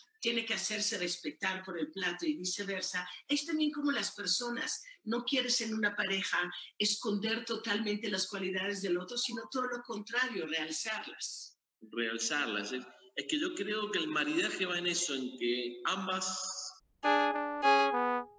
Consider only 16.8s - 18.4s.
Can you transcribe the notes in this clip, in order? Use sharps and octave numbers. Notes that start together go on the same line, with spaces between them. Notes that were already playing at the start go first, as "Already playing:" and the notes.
D4 G#4
D4
C#4 G#4
B3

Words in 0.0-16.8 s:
tiene que hacerse respetar por el plato y viceversa, es también como las personas. No quieres en una pareja esconder totalmente las cualidades del otro, sino todo lo contrario, realzarlas. Realzarlas. ¿eh? Es que yo creo que el maridaje va en eso, en que ambas,